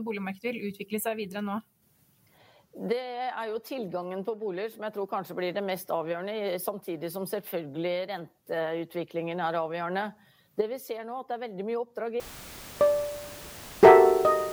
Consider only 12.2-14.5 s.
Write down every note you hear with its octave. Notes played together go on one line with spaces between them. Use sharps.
D5
F#4 G4 A4 A#4 E5
D#5